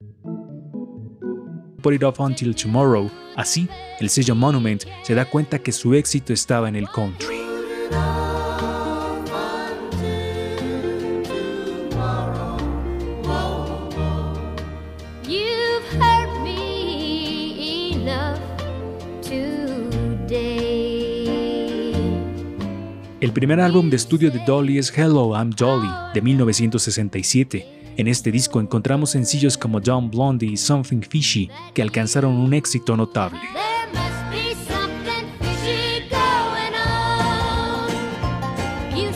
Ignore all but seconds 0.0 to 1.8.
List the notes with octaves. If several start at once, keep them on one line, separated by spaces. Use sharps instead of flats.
G#2
E3 A3 E4
D3
G#3 B3
A2
G#3 B3 F#4
E3